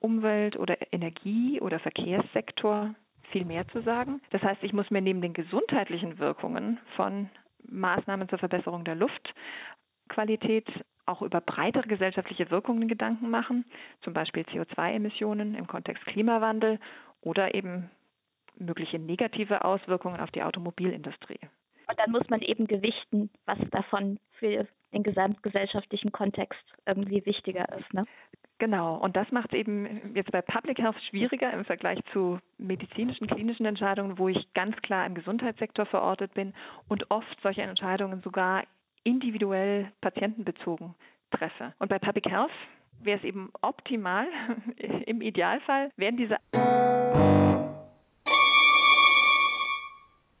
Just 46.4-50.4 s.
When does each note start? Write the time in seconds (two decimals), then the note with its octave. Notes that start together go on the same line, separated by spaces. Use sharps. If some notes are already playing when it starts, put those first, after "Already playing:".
46.53 C#3 A3 B3
47.15 G2 D3 D#3
48.27 C#6 D6